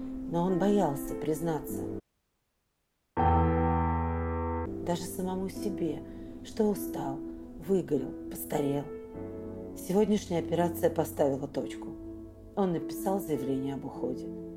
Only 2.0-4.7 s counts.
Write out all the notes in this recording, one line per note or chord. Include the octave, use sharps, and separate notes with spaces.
E2 A4 G5